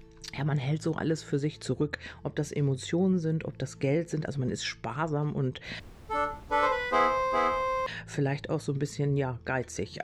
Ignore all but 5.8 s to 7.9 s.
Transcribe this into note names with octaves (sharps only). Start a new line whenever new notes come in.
D4 A4
D4 A4 B4
C5
B4
B3 E4 G#4 C5
B3 E4 G#4